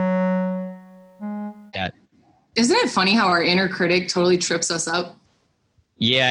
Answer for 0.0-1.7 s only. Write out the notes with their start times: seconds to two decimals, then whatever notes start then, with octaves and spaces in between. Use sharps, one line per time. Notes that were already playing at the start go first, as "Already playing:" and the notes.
Already playing: F#3
1.21 G#3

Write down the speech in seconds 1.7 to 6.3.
That. Isn't it funny how our inner critic totally trips us up? Yeah,